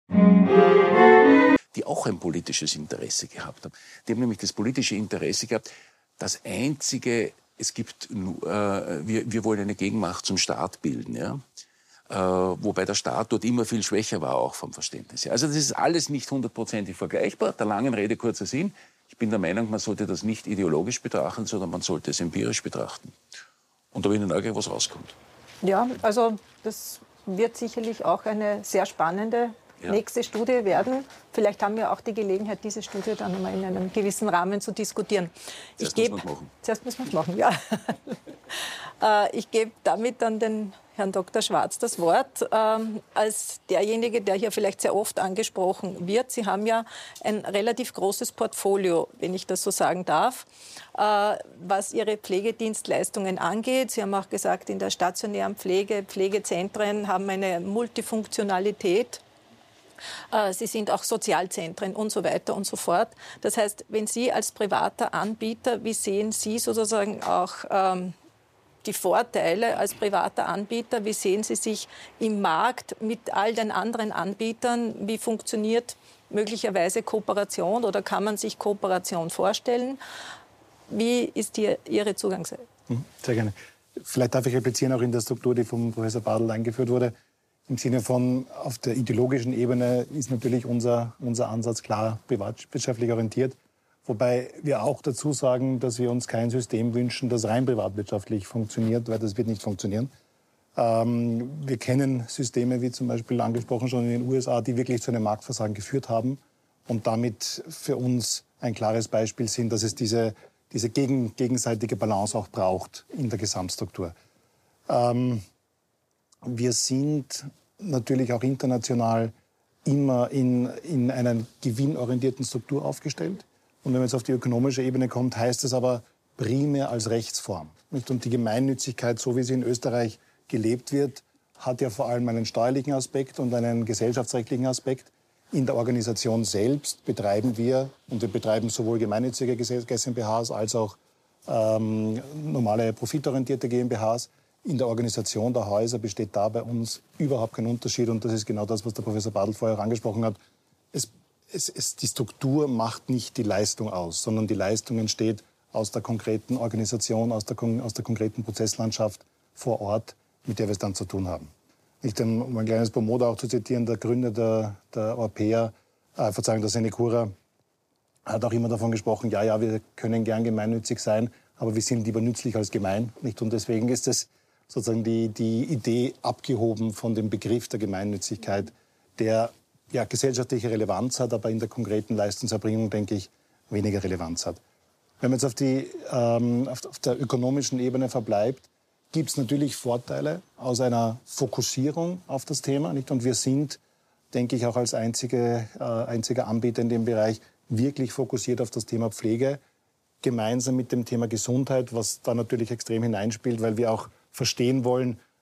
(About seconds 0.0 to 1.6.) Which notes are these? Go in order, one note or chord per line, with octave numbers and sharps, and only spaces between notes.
F#2 G#3
F3 G3 G4 G#4
A#3 F#4 A4 C5
C#4 D#4 B4